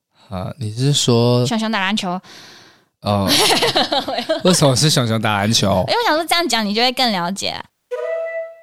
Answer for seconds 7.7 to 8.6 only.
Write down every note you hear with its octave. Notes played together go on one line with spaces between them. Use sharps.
B4
D#5
E5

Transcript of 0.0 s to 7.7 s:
啊，你是说熊熊打篮球？哦，为什么是熊熊打篮球？因为我想说这样讲你就会更了解。